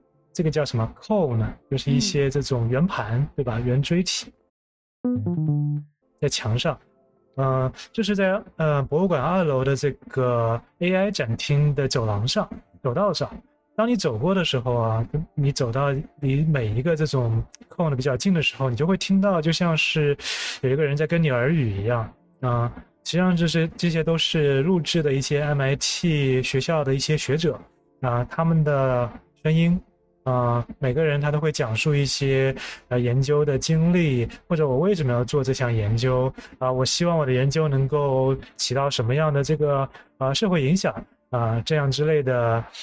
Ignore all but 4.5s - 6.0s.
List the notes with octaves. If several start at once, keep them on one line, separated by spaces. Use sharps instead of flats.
B3
G#2
F3
D#3
D3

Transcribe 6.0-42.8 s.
在墙上。嗯，就是在呃博物馆二楼的这个 AI 展厅的走廊上、走道上，当你走过的时候啊，你走到离每一个这种空的比较近的时候，你就会听到，就像是有一个人在跟你耳语一样啊。实际上，这是这些都是录制的一些 MIT 学校的一些学者 啊，他们的声音。啊，每个人他都会讲述一些呃研究的经历，或者我为什么要做这项研究啊？我希望我的研究能够起到什么样的这个啊社会影响啊？这样之类的